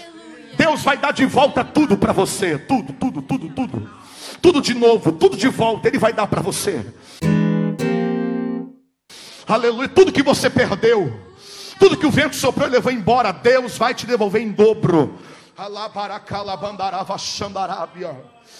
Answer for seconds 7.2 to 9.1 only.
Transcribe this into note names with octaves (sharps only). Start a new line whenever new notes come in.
E3 G#3 D4
F3 A#3 C4 G4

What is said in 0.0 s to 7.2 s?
Deus vai dar de volta tudo para você, tudo, tudo, tudo, tudo. Tudo de novo, tudo de volta, ele vai dar para você.